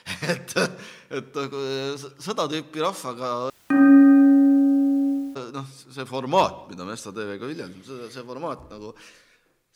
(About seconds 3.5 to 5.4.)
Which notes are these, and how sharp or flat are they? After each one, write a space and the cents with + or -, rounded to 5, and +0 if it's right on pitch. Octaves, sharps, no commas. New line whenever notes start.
C#4 +0